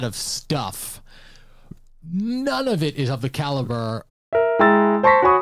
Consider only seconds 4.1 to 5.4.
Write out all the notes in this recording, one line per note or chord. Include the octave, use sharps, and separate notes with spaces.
A#4 E5
G#3 E4 G5 A#5 E6 A6
C5 A5 C6 C#6 A#6 B6
F#4 C#5 G#5 B5 C#6 D#6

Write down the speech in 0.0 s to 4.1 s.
of stuff. None of it is of the caliber